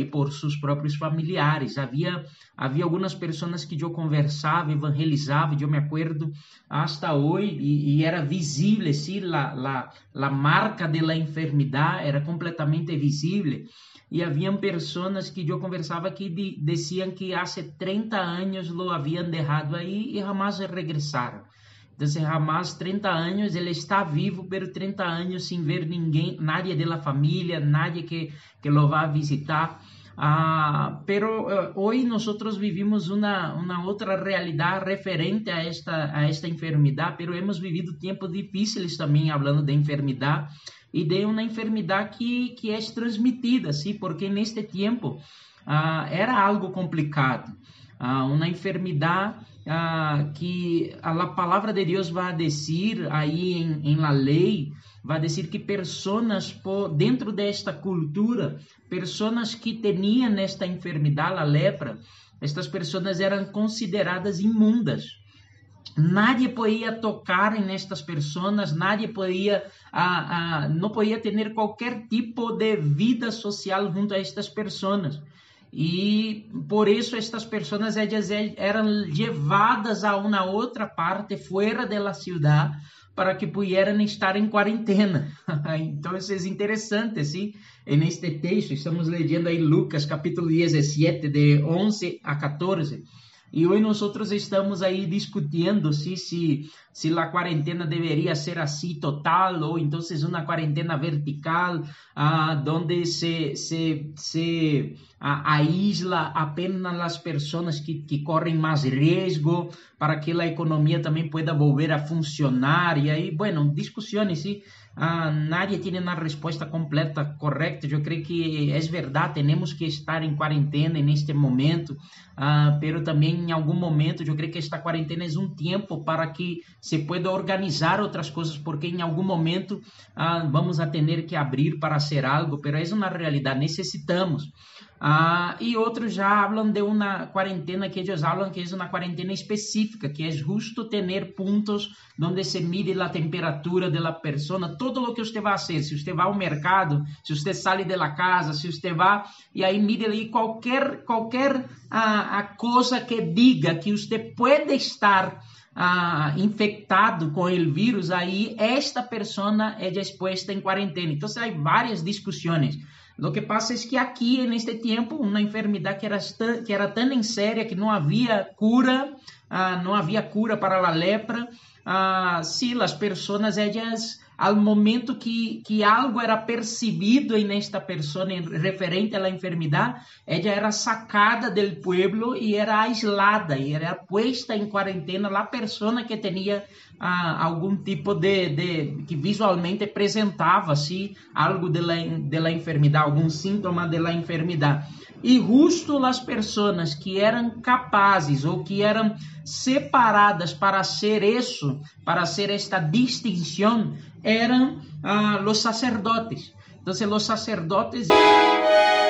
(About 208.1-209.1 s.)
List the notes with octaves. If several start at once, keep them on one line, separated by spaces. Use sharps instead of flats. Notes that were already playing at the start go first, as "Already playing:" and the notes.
Already playing: D#4 E4 F#4 G#4 B4
G#4 D#5 F#5